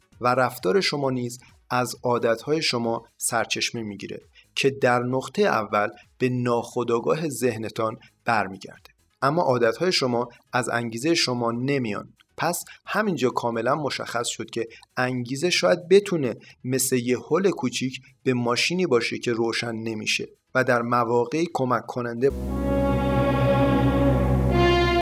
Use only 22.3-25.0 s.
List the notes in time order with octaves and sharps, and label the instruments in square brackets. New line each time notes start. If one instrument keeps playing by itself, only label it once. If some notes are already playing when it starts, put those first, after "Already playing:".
Already playing: [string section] C2 B2
C#4
F4